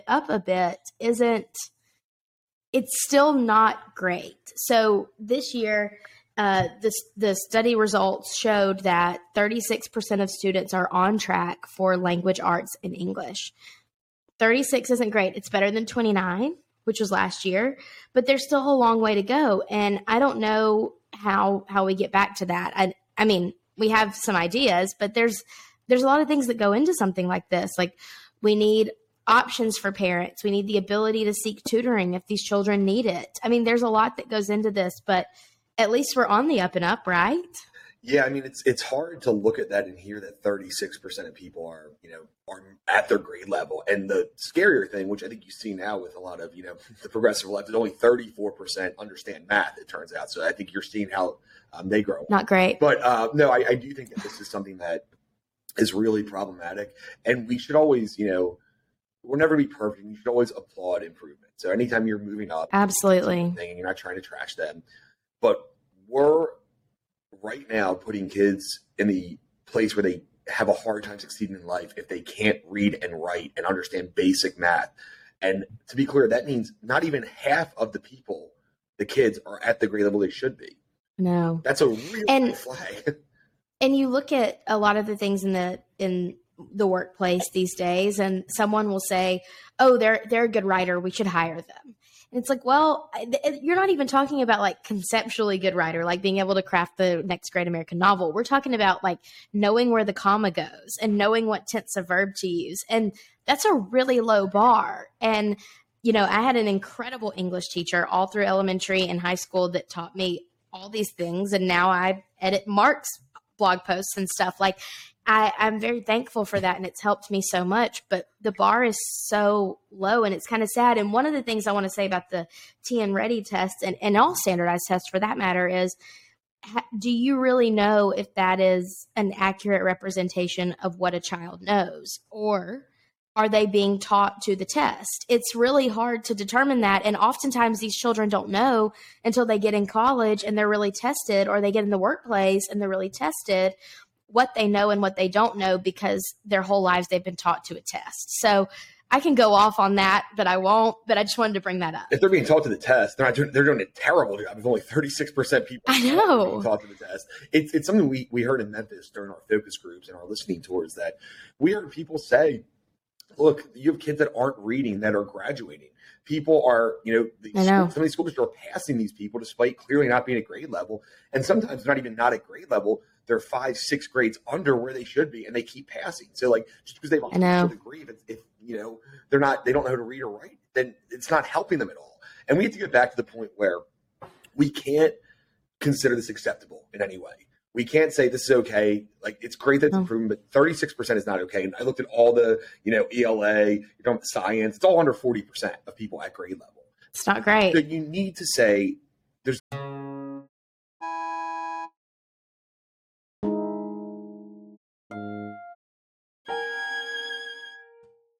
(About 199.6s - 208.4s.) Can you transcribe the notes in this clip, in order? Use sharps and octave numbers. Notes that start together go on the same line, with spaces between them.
C#3
E4 G#5
G#3 D#4 E4
G#2 F5
A#4 G5 G#5 G#6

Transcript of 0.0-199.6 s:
up a bit isn't it's still not great. So this year, uh, the, the study results showed that 36% of students are on track for language arts in English. 36 isn't great. It's better than 29, which was last year, but there's still a long way to go. And I don't know how how we get back to that. I, I mean, we have some ideas, but there's there's a lot of things that go into something like this. Like we need options for parents. We need the ability to seek tutoring if these children need it. I mean, there's a lot that goes into this, but at least we're on the up and up, right? Yeah, I mean it's it's hard to look at that and hear that 36% of people are, you know, are at their grade level. And the scarier thing, which I think you see now with a lot of, you know, the progressive left is only 34% understand math, it turns out. So I think you're seeing how um, they grow. Not great. But uh, no, I, I do think that this is something that is really problematic. And we should always, you know, we'll never be perfect. You should always applaud improvement. So anytime you're moving up, absolutely, and you're not trying to trash them, but we're right now putting kids in the place where they have a hard time succeeding in life if they can't read and write and understand basic math. And to be clear, that means not even half of the people, the kids, are at the grade level they should be. No, that's a real and, flag. And you look at a lot of the things in the in the workplace these days and someone will say oh they're they're a good writer we should hire them and it's like well you're not even talking about like conceptually good writer like being able to craft the next great american novel. We're talking about like knowing where the comma goes and knowing what tense of verb to use. And that's a really low bar. And you know i had an incredible english teacher all through elementary and high school that taught me all these things. And now i edit mark's blog posts and stuff like I, I'm very thankful for that and it's helped me so much. But the bar is so low and it's kind of sad. And one of the things I want to say about the TN Ready test and, and all standardized tests for that matter is do you really know if that is an accurate representation of what a child knows? Or are they being taught to the test? It's really hard to determine that. And oftentimes these children don't know until they get in college and they're really tested, or they get in the workplace and they're really tested, what they know and what they don't know because their whole lives they've been taught to a test. So I can go off on that, but I won't. But I just wanted to bring that up. If they're being taught to the test, they're not doing, they're doing a terrible job. If only thirty six percent people I know being taught to the test. It's it's something we we heard in Memphis during our focus groups and our listening tours that we heard people say, "Look, you have kids that aren't reading that are graduating. People are, you know, these, know. some of these school districts are passing these people despite clearly not being at grade level, and sometimes not even not at grade level." they're five, six grades under where they should be, and they keep passing. So like just because they have a high degree, if, if you know they're not, they don't know how to read or write, then it's not helping them at all. And we have to get back to the point where we can't consider this acceptable in any way. We can't say this is okay. Like it's great that it's improving, but 36% is not okay. And I looked at all the, you know, ELA, you know, science, it's all under 40% of people at grade level. It's not great. So you need to say there's